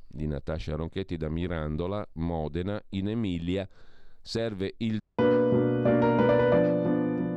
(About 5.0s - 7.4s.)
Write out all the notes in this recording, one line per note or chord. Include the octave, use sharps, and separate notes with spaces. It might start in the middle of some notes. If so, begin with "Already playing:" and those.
B2 A#3 D4 B4
B2 A#3 D4
B2 A#3 D4 D5
A#4
B2 A#3 D4 B4
D5
B4
F3 B3 D4 D5
F3 B3 D4
F3 B3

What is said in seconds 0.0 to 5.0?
di Natascia Ronchetti da Mirandola, Modena, in Emilia, serve il